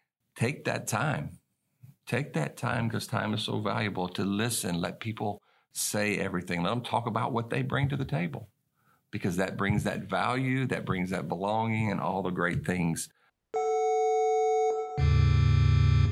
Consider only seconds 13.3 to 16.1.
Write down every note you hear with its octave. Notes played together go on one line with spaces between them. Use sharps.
A4 F#5
D#2 G#2 C#3